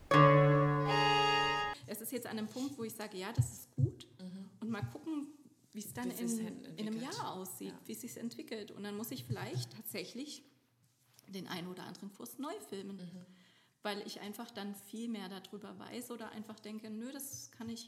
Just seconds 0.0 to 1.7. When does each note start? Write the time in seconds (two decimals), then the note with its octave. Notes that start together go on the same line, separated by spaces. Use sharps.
0.11 D3 C#5
0.86 G#4 A#5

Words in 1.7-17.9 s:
Es ist jetzt an einem Punkt, wo ich sage, ja, das ist gut. Und mal gucken, wie es dann in, in einem. Jahr aussieht, Ja. wie es sich entwickelt. Und dann muss ich vielleicht tatsächlich den einen oder anderen Kurs neu filmen. Mhm. Weil ich einfach dann viel mehr darüber weiß oder einfach denke, nö, das kann ich